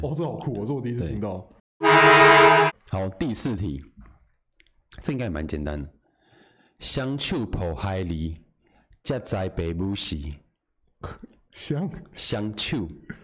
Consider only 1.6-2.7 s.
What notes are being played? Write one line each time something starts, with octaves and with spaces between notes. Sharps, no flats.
D3 D#3 D#4 E4 G#4